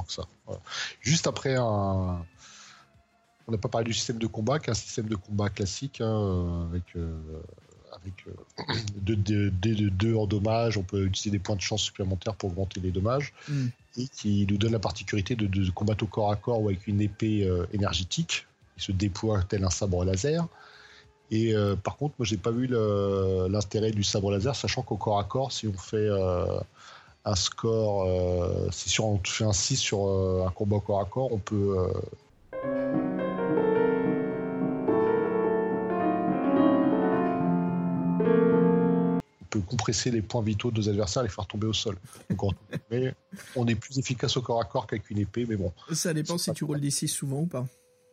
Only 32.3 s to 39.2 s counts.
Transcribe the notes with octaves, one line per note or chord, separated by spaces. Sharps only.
C5
C3 C#5
D#3 F#3
C3 C5
A#4
D#3 F#3
A4
C3 A#4
D#3 F#3
C3
D#3 F#3
A2 A4
A#4
F#3
A4
A2 A4
F#3
F4
A2 D#4
F#3 C4
C#4
A2 D#4
F#3
A4
F#4
C3 F4
F3
C3
F3
A3
C3 A#3
F3
C3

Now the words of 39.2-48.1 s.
compresser les points vitaux de nos adversaires et les faire tomber au sol. mais on est plus efficace au corps à corps qu'avec une épée, mais bon. Ça dépend si tu roules des 6 souvent ou pas.